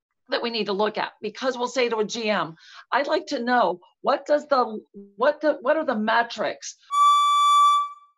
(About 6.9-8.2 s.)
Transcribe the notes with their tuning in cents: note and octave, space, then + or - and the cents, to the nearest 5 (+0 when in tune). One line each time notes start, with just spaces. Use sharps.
D6 -20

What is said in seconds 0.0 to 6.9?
that we need to look at because we'll say to a GM, I'd like to know what does the what the what are the metrics